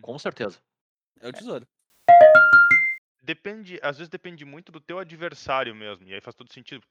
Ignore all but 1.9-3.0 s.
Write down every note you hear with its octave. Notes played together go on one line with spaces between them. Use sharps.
F5
D#5
F6
F6
C7